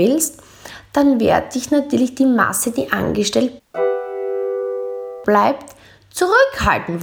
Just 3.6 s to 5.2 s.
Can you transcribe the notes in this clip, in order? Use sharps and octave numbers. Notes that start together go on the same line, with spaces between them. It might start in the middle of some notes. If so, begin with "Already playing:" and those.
G4 B4 E5 F#5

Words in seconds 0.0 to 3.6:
willst, dann wird dich natürlich die Masse, die angestellt